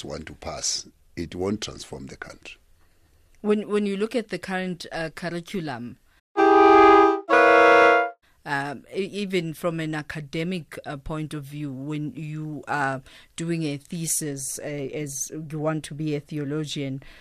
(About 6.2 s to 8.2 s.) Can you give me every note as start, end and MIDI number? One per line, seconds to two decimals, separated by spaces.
6.37 7.17 64
6.37 7.17 67
6.37 7.17 68
7.29 8.05 64
7.29 8.05 70
7.29 8.05 71
7.29 8.05 73
7.29 8.05 76
7.29 8.05 77